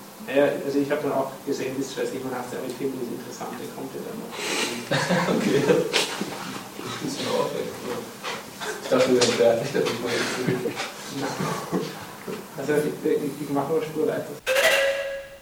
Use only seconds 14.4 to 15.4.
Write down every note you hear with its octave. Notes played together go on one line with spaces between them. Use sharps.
C5
C#5
E5
C#5